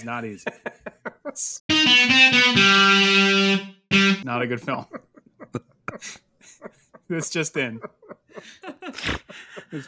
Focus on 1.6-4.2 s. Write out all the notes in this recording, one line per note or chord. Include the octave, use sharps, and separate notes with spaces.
D#4
B3
C4
B3
G3
G3